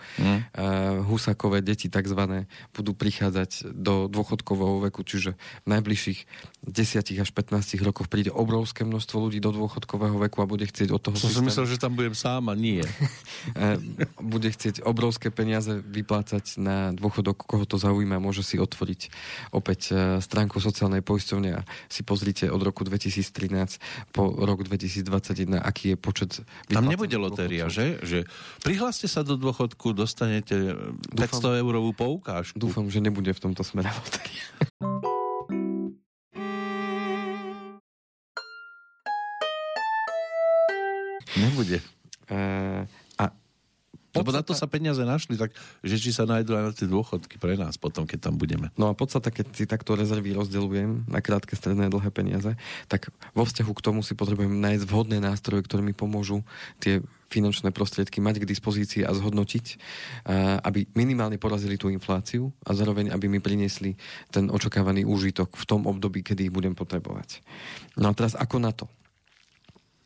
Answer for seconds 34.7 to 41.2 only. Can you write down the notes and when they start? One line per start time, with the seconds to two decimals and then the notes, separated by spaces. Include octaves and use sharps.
34.81 C3 G3 D5 C6
35.03 F#4 G#4 B4 F#5 A5 B5
35.49 G3 C4 E4 F#4
36.35 G#3 G4
38.37 F6
39.06 G#5
39.41 D#5
39.76 A5
40.07 E5
40.69 G4